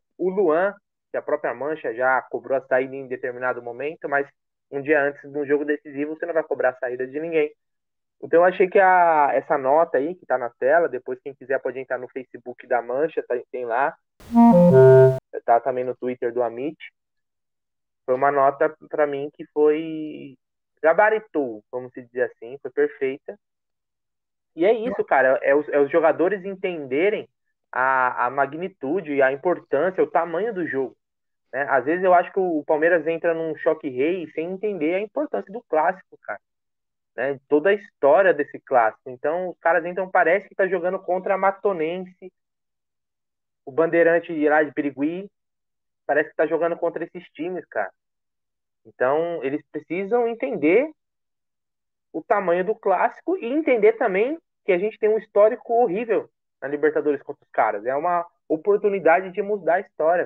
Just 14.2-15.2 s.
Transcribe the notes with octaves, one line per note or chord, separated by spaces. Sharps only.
A#3
F3
C3